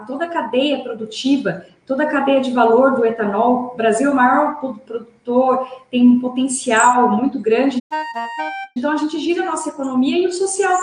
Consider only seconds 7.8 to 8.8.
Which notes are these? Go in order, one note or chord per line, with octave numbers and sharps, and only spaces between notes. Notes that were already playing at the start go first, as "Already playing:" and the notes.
D#4 A#5
A#3 A#5
D#4 G5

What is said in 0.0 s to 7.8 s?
toda a cadeia produtiva, toda a cadeia de valor do etanol. O Brasil é o maior produtor, tem um potencial muito grande,